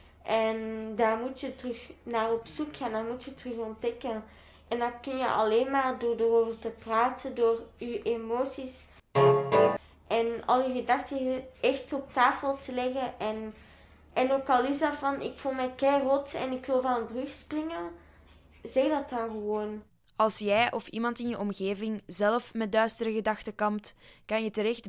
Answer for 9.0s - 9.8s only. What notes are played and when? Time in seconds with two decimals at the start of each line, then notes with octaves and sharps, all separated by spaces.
9.15 C#3 F3 A3
9.52 A2 E3 G3 B3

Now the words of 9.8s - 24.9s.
en al je gedachten echt op tafel te leggen. En, en ook al is dat van, ik voel mij keihard en ik wil van een brug springen, zeg dat dan gewoon. Als jij of iemand in je omgeving zelf met duistere gedachten kampt, kan je terecht